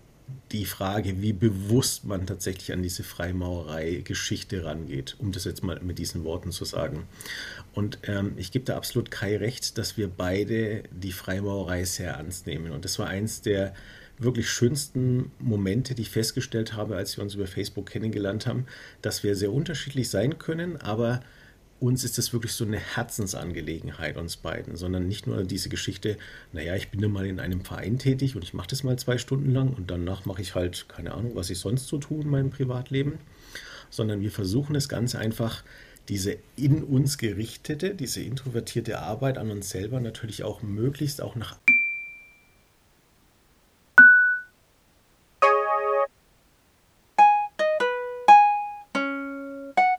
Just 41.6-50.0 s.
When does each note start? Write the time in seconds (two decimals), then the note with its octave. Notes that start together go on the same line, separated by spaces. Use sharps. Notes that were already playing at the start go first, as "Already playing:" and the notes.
41.68 D7
43.98 F#6
45.42 G#4 C#5 D#5
47.18 G#5
47.59 D#5
47.80 B4
48.28 G#5
48.95 C#4
49.77 F#5